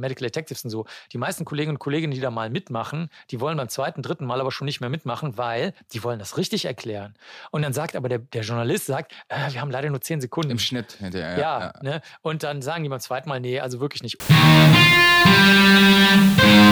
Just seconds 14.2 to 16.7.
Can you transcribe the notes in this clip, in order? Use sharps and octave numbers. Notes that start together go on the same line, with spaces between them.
D#2
F4
G3
G#2 C5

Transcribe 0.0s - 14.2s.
Medical Detectives und so. Die meisten Kolleginnen und Kollegen, die da mal mitmachen, die wollen beim zweiten, dritten Mal aber schon nicht mehr mitmachen, weil die wollen das richtig erklären. Und dann sagt aber der, der Journalist, sagt, äh, wir haben leider nur zehn Sekunden. Im Schnitt hinterher. Ja, Ne? Und dann sagen die beim zweiten Mal, nee, also wirklich nicht.